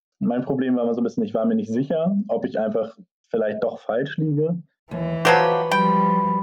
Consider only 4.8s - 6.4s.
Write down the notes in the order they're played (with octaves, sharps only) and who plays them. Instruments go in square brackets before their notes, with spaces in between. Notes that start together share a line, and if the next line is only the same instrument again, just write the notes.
[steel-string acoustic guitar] D#2 [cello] E3
[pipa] F3 F#3 G4 [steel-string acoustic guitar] F#4 B4
[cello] F3 G3 [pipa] G5 [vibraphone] B5